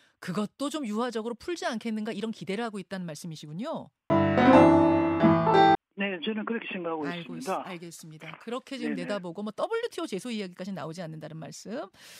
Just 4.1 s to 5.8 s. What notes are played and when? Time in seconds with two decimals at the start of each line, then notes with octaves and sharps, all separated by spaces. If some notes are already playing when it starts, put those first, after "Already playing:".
Already playing: G2 D3 E4
4.37 B3
4.45 C4
4.53 F#2 E3 D4
5.20 A2 E3
5.46 A4
5.54 G4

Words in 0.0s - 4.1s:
그것도 좀 유화적으로 풀지 않겠는가 이런 기대를 하고 있다는 말씀이시군요.